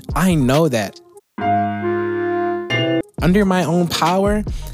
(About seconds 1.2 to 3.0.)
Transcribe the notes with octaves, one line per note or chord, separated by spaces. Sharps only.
G#2 F5
F4
C3 E3 A6 C7 F7